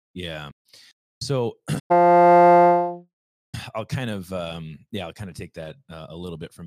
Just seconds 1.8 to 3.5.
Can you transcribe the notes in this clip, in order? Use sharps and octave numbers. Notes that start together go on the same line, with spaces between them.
F3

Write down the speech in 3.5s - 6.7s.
I'll kind of um yeah, I'll kind of take that uh, a little bit from